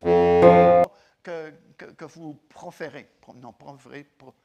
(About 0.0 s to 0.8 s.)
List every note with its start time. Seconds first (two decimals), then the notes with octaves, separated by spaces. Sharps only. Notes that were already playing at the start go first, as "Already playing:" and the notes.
0.04 F2
0.42 F3